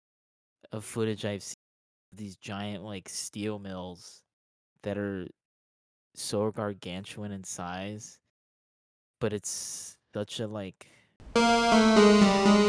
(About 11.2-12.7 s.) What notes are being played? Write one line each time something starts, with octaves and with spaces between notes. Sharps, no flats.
A#3
A3
G#3
G3
G#3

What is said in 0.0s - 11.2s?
of footage I've seen of these giant like steel mills that are so gargantuan in size, but it's such a like